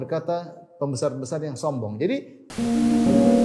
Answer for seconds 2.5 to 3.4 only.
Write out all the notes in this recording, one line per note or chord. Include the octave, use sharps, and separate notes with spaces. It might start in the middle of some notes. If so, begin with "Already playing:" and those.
A#3
D4
A#3
D#4
G3 C#4
A#3
B3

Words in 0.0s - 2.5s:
berkata pembesar-pembesar yang sombong. Jadi